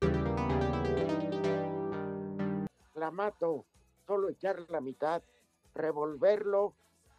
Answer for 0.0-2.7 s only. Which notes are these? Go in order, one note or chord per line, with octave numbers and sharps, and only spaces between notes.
D#2 C#3 E3 G3 G4
G4
A#3
B3
D#2 C#3 E3 G3 G#4
G4
E4
G4
G2 E3 G3 G4
D#4
D#4
G4
G2 E3 G3 G4
G2 D#3 G3
G2 D#3 G3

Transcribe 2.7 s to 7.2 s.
clamato, solo echar la mitad, revolverlo